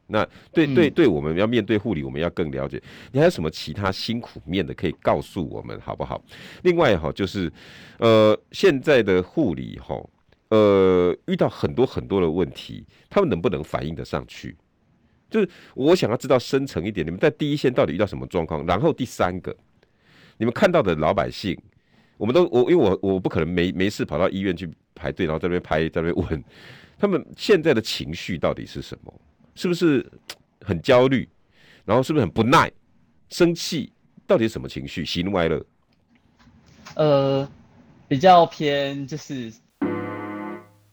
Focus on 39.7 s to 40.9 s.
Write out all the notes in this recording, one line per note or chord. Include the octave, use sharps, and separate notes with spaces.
G#2 F3 B3 D4 D#4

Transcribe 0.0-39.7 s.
那对对对，我们要面对护理，我们要更了解。你还有什么其他辛苦面的可以告诉我们，好不好？另外哈，就是呃，现在的护理哈。呃遇到很多很多的问题，他们能不能反应得上去？就是我想要知道深层一点，你们在第一线到底遇到什么状况？然后第三个，你们看到的老百姓，我们都我因为我我不可能没没事跑到医院去排队，然后在那边拍，在那边问他们现在的情绪到底是什么？是不是很焦虑？然后是不是很不耐、生气？到底什么情绪？喜怒哀乐？呃，比较偏就是